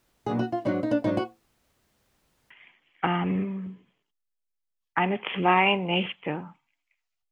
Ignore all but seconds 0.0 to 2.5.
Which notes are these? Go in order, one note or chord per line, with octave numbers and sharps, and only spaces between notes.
B2 F#3 A#3 D4 G#4
F#4
F4
G#2 F#3 D4 D#4
D#4
D4
G#2 F#3 D4 D#4
F#4